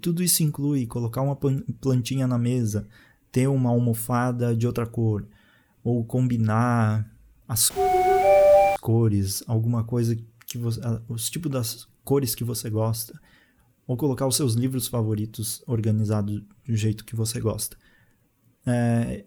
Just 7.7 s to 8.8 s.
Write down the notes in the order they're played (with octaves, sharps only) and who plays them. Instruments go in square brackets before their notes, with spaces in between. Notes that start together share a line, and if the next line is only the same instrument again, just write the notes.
[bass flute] G4 [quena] F#5
[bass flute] F#4
G4
[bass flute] D5 [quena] G5
[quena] G5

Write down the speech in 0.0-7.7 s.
tudo isso inclui colocar uma plantinha na mesa, ter uma almofada de outra cor, ou combinar as